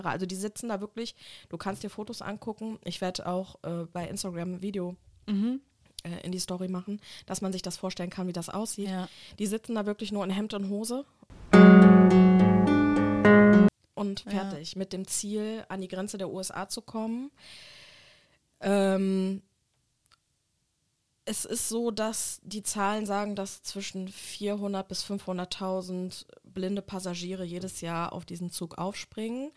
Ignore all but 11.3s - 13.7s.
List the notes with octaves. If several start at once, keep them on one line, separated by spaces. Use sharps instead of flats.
F#3 G#3
G#2
F#3
G#2
D4
G#2
A#2 G#3
F#3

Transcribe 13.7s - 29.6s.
und fertig, mit dem Ziel, an die Grenze der USA zu kommen. Ähm, es ist so, dass die Zahlen sagen, dass zwischen 400 bis 500.000 blinde Passagiere jedes Jahr auf diesen Zug aufspringen.